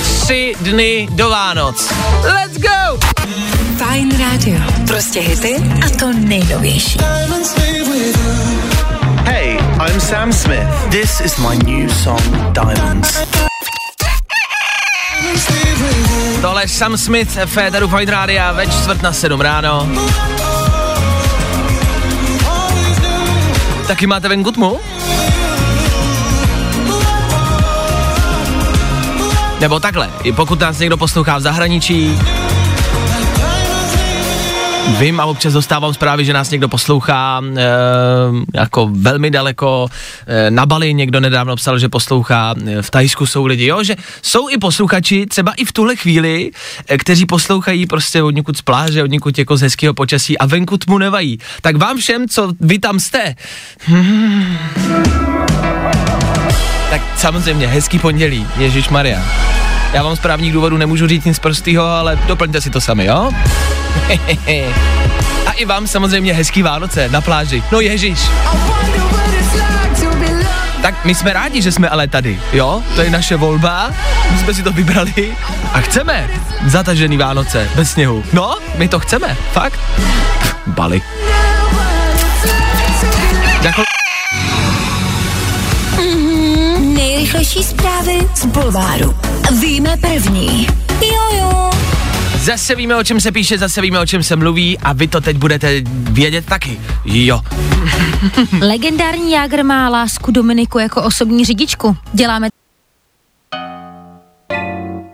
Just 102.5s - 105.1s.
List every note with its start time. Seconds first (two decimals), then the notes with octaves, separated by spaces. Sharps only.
103.52 F2 D#5 F#5
104.50 F#2 A2 F4 D5 F5 A5 B6 D#7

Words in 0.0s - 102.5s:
tři dny do Vánoc. Let's go! Fajn rádio. Prostě hity a to nejnovější. Hey, I'm Sam Smith. This is my new song, Diamonds. Je Sam Smith, Féteru Fight Rádia ve čtvrt na sedm ráno. Taky máte venku tmu? Nebo takhle, i pokud nás někdo poslouchá v zahraničí, Vím a občas dostávám zprávy, že nás někdo poslouchá e, jako velmi daleko. E, na Bali někdo nedávno psal, že poslouchá, e, v Tajsku jsou lidi, jo, že jsou i posluchači, třeba i v tuhle chvíli, e, kteří poslouchají prostě od někud z pláže, od někud jako z hezkého počasí a venku tmu nevají. Tak vám všem, co vy tam jste, hmm. tak samozřejmě hezký pondělí, Ježíš Maria. Já vám z právních důvodů nemůžu říct nic prostýho, ale doplňte si to sami, jo? A i vám samozřejmě hezký Vánoce na pláži. No ježiš. Tak my jsme rádi, že jsme ale tady, jo? To je naše volba, my jsme si to vybrali a chceme zatažený Vánoce bez sněhu. No, my to chceme, fakt. Bali. Jako, Nejrychlejší zprávy z Bulváru. Víme první. Jojo. zase víme, o čem se píše, zase víme, o čem se mluví a vy to teď budete vědět taky. Jo. Legendární Jágr má lásku Dominiku jako osobní řidičku. Děláme